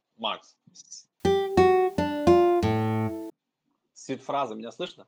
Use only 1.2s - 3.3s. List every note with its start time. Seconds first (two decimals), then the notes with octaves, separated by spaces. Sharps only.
1.25 G4
1.57 F#4
1.98 D4
2.27 F4
2.63 A2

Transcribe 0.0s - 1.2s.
Макс,